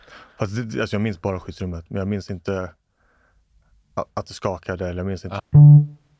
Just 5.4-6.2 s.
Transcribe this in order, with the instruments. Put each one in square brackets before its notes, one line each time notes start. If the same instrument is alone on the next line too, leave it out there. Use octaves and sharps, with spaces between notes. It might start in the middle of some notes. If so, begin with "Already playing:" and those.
[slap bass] D3